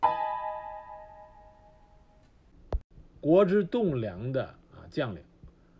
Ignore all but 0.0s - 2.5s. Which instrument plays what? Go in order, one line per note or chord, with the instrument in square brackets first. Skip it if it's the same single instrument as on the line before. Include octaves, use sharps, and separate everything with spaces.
[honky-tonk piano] D#5 G#5 A5 B5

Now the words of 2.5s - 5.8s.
国之栋梁的啊将领，